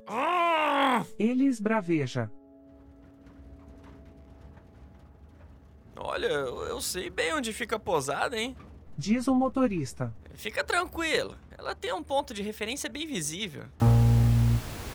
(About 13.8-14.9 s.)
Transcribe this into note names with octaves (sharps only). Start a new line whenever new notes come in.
A#1 A#2